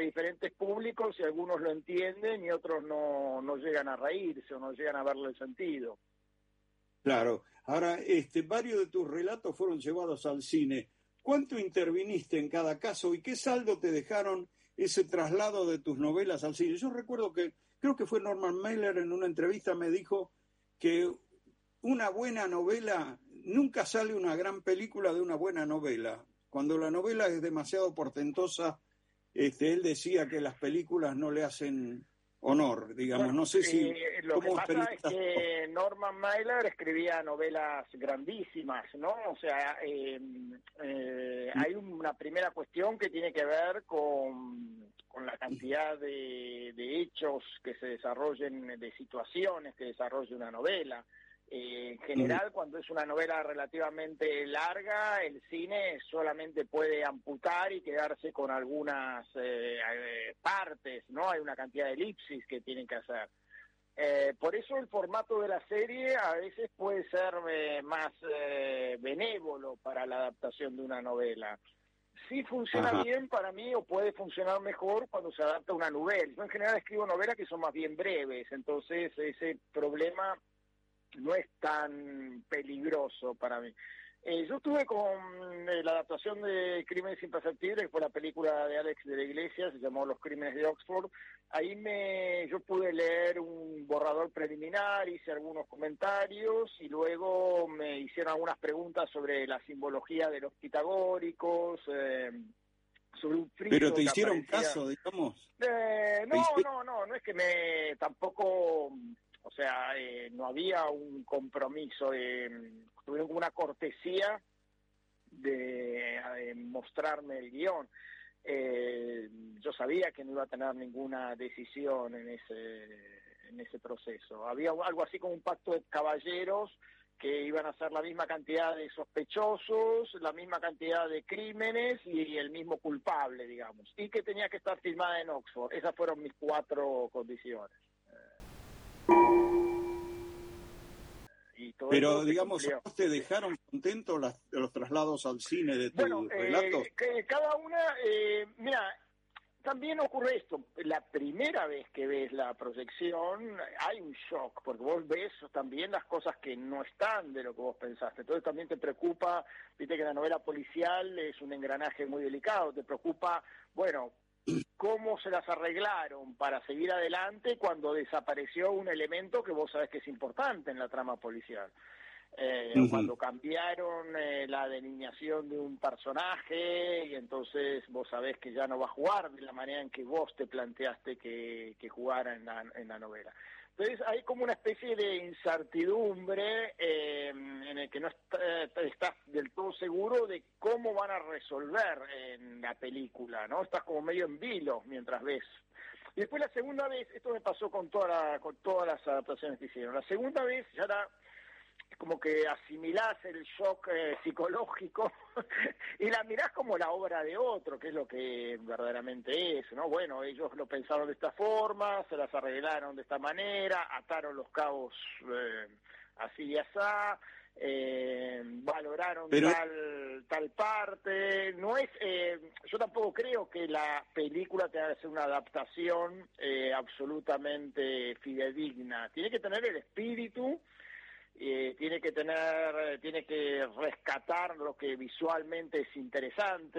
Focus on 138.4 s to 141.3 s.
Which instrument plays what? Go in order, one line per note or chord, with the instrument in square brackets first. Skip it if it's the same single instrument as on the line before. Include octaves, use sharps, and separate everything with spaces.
[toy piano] F4 G#5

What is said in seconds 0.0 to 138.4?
diferentes públicos y algunos lo entienden y otros no, no llegan a reírse o no llegan a verle el sentido. Claro. Ahora, este, varios de tus relatos fueron llevados al cine. ¿Cuánto interviniste en cada caso y qué saldo te dejaron ese traslado de tus novelas al cine? Yo recuerdo que, creo que fue Norman Mailer en una entrevista me dijo que una buena novela, nunca sale una gran película de una buena novela. Cuando la novela es demasiado portentosa, este, él decía que las películas no le hacen honor, digamos. no sé si... Eh, lo que pasa es que Norman Mailer escribía novelas grandísimas, ¿no? O sea, eh, eh, hay una primera cuestión que tiene que ver con, con la cantidad de, de hechos que se desarrollen, de situaciones que desarrolla una novela. Eh, en general, cuando es una novela relativamente larga, el cine solamente puede amputar y quedarse con algunas eh, eh, partes, ¿no? Hay una cantidad de elipsis que tienen que hacer. por eso el formato de la serie a veces puede ser más benévolo para la adaptación de una novela. Sí funciona bien para mí o puede funcionar mejor cuando se adapta a una novela. Yo en general escribo novelas que son más bien breves, entonces ese problema no es tan peligroso para mí. Eh, yo estuve con eh, la adaptación de Crímenes Imperceptibles, que fue la película de Alex de la Iglesia, se llamó Los Crímenes de Oxford. Ahí me, yo pude leer un borrador preliminar, hice algunos comentarios y luego me hicieron algunas preguntas sobre la simbología de los pitagóricos. Eh, sobre un Pero te hicieron caso, digamos. Eh, no, no, no, no es que me tampoco o sea, eh, no había un compromiso, de, tuvieron una cortesía de, mostrarme el guion. Eh, yo sabía que no iba a tener ninguna decisión en ese, en ese proceso. Había algo así como un pacto de caballeros que iban a ser la misma cantidad de sospechosos, la misma cantidad de crímenes y el mismo culpable, digamos, y que tenía que estar filmada en Oxford. Esas fueron mis cuatro condiciones.